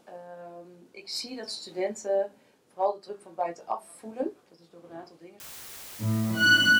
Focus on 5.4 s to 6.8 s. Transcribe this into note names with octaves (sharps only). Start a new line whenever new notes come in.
A2
F#6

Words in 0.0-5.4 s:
Ehm, ik zie dat studenten vooral de druk van buitenaf voelen. Dat is door een aantal dingen.